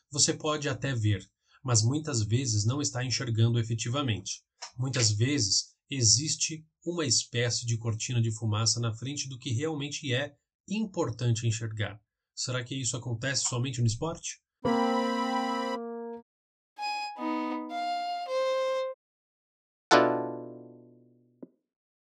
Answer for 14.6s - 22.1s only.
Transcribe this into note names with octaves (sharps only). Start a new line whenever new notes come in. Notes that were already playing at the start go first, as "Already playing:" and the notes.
A#3 C4 B5
G#5 D#7
B3 D#4
F5
C5
B2 D4 E4 F4 A4 F#5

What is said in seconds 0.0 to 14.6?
você pode até ver, mas muitas vezes não está enxergando efetivamente. Muitas vezes existe uma espécie de cortina de fumaça na frente do que realmente é importante enxergar. Será que isso acontece somente no esporte?